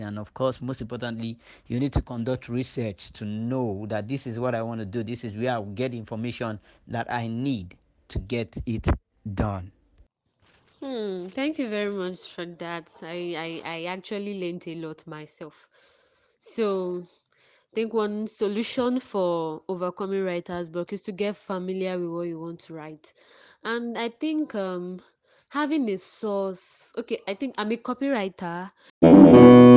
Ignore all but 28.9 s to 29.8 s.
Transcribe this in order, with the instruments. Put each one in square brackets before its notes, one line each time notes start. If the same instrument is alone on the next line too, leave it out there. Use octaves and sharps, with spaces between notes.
[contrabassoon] E2
G2
E2
B2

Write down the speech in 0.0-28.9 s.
And of course, most importantly, you need to conduct research to know that this is what I want to do. This is where I will get information that I need to get it done. Hmm, thank you very much for that. I, I, I actually learned a lot myself. So, I think one solution for overcoming writer's block is to get familiar with what you want to write. And I think um, having a source, okay, I think I'm a copywriter,